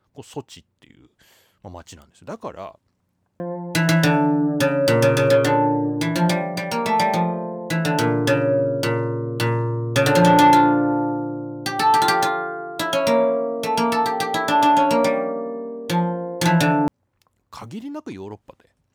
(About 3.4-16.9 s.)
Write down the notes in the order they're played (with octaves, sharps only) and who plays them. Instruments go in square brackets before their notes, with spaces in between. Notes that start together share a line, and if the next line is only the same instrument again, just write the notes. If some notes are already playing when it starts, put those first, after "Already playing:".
Already playing: [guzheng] F3
E3
E3
D3
C#3
A#2
C#3
C#3
C#3
D3
E3
F3
G3
G3
A#3
A3
G3
F3
E3
D3
A#2
C#3
A#2
A#2
C#3
D3
F3
D4
D4
F4
G4
A4
G4
F4
G4
F4
E4
C#4
A#3
A3
A#3
A4
G4
G4
E4
D4
D4
C#4
A#3
G3
F3
E3 F3
D3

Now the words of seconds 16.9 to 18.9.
限りなくヨーロッパで